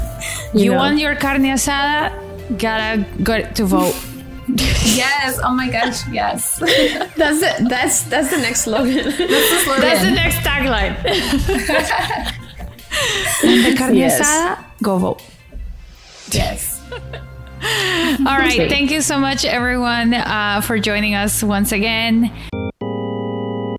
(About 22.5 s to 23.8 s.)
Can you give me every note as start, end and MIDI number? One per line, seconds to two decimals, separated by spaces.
22.53 22.70 41
22.53 22.70 44
22.53 22.70 56
22.53 22.70 60
22.53 22.70 70
22.53 22.70 86
22.81 23.76 45
22.81 23.76 55
22.81 23.76 58
22.81 23.76 60
22.81 23.76 68
22.81 23.76 83